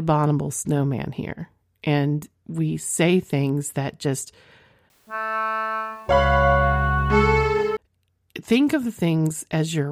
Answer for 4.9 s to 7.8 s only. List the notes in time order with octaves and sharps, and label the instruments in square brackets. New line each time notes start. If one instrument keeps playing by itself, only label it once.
[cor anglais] A3
[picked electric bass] C#2 [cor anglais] F#4 [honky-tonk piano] C#5 F5 B5
[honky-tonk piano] G#3 [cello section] A4